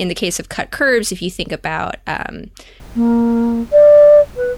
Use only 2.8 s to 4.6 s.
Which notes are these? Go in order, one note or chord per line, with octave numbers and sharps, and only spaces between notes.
A#3
D5
B4